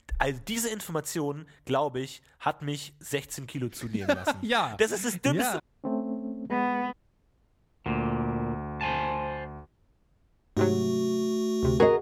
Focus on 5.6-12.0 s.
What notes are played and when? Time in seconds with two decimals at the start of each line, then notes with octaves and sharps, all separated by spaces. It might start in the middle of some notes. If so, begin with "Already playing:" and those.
5.84 A3 C4 C#4
6.50 G#3 B3
7.86 D2 A#2
8.81 C5 G#5 A5
10.57 G#2 C3 F#3 A3 F#4
11.63 D2 C3
11.80 F#4 G#4 A#4 D#5